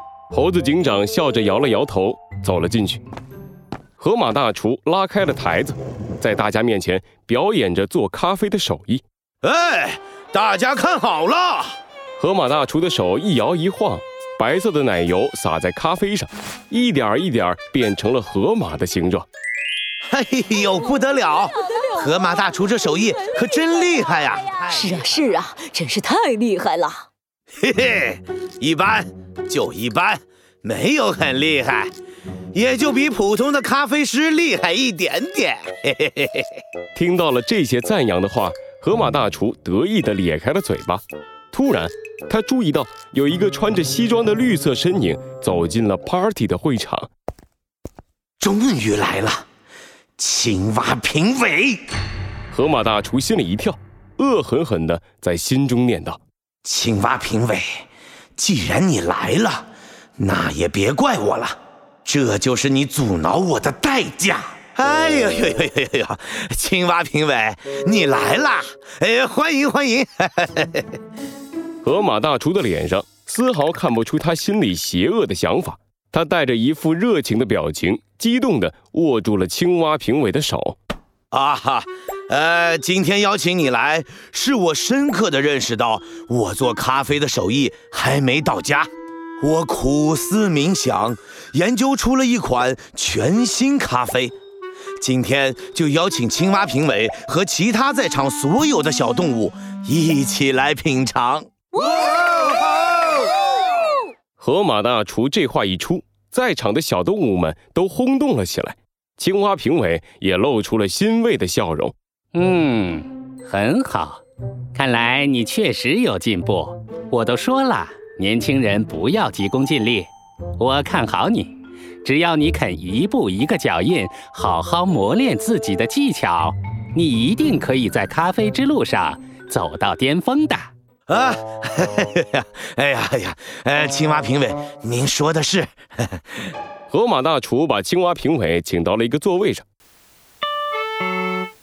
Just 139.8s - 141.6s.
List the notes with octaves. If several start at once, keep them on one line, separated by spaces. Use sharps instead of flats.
D5
A4
F#3